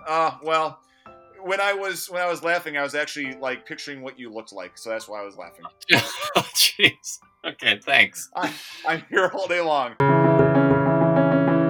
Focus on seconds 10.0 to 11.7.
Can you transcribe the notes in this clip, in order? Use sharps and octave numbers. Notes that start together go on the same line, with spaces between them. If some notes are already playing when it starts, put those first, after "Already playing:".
Already playing: C#3
E3
E3
C#3
C#4
C#3
E3
E3
C#4
C#4
E3